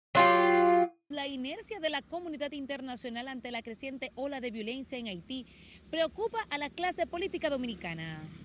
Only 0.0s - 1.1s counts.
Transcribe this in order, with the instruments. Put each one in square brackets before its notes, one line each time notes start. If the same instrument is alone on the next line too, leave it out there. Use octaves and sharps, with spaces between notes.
[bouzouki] F#3 F4 G4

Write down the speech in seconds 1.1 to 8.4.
La inercia de la comunidad internacional ante la creciente ola de violencia en Haití preocupa a la clase política dominicana.